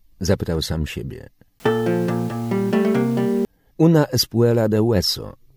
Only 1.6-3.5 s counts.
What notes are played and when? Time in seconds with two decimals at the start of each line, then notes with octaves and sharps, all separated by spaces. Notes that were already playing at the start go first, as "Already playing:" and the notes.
1.65 A#2 A4
1.86 F3
2.08 A#2
2.30 A#2
2.51 G3
2.73 G3 A3
2.85 A3
2.94 C3 A#3
3.17 G3